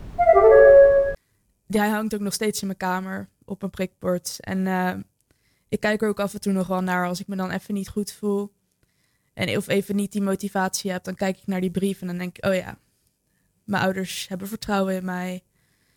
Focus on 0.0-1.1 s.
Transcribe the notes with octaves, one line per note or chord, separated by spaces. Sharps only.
F5
E5
G4
A4
C#5